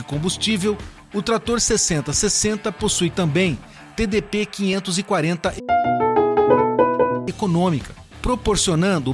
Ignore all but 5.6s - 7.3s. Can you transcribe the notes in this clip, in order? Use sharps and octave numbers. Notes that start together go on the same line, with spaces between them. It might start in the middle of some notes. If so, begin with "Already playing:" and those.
Already playing: B3
F5
B2 F5
A4
E4 G#4
G#4
B2 B4
A4
E4 B4
B4
B2